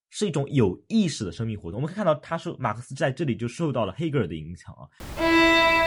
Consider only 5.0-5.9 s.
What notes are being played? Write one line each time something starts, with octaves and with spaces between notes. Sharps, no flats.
E4